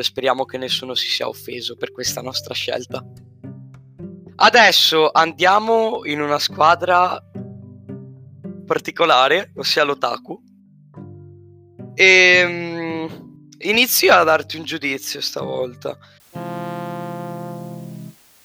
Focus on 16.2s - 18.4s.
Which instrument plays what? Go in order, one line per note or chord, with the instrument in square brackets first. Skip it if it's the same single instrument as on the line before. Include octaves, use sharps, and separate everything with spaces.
[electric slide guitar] C3 E3 G#3 [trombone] F3